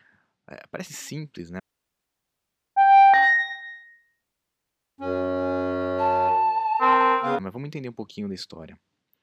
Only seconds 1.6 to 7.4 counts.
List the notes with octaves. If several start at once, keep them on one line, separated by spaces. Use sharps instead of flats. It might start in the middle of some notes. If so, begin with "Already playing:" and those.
G5
A#6
F#2 C#4
A5
C4 A#4
C#3 B3 B4 F5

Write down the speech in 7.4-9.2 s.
Mas vamos entender um pouquinho da história.